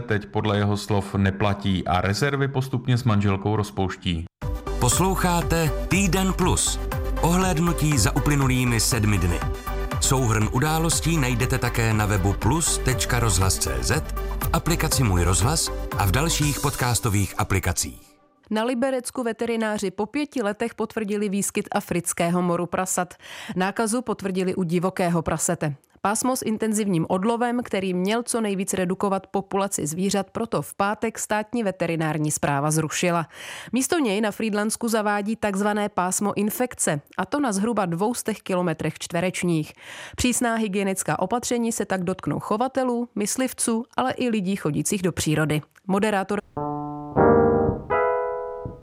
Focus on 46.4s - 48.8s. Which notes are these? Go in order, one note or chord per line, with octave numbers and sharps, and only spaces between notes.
D3
D2 G2 D#3 G3 G#3 A#3
G#4 B4 E5 F5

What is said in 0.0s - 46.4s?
teď podle jeho slov neplatí a rezervy postupně s manželkou rozpouští. Posloucháte Týden Plus. Ohlédnutí za uplynulými sedmi dny. Souhrn událostí najdete také na webu plus.rozhlas.cz, v aplikaci Můj rozhlas a v dalších podcastových aplikacích. Na Liberecku veterináři po pěti letech potvrdili výskyt afrického moru prasat. Nákazu potvrdili u divokého prasete. Pásmo s intenzivním odlovem, který měl co nejvíc redukovat populaci zvířat, proto v pátek státní veterinární zpráva zrušila. Místo něj na Frýdlansku zavádí takzvané pásmo infekce, a to na zhruba 200 kilometrech čtverečních. Přísná hygienická opatření se tak dotknou chovatelů, myslivců, ale i lidí chodících do přírody. Moderátor